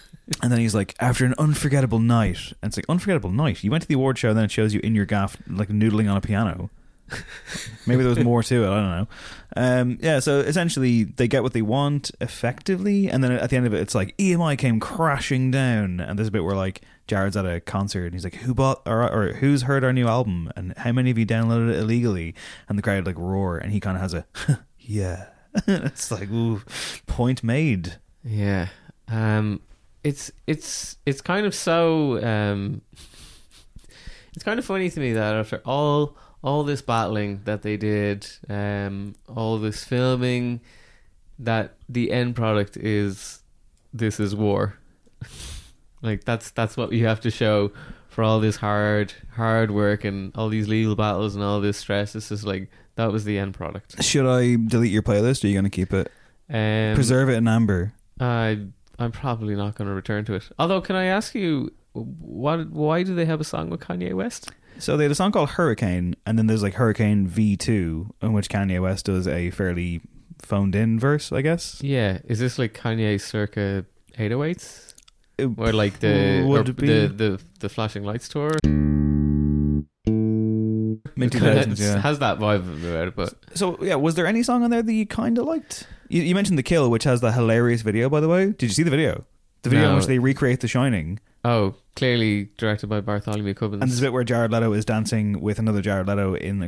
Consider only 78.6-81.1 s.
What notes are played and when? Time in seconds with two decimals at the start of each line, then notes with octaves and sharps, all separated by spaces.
78.64 D2
80.07 A2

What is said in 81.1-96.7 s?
Mid It kinda 2000s, yeah. has that vibe about it, but So yeah, was there any song on there that you kind of liked? You, you mentioned The Kill, which has the hilarious video, by the way. Did you see the video? The video in which they recreate The Shining. oh, clearly directed by Bartholomew Cubbins. And there's a bit where Jared Leto is dancing with another Jared Leto in a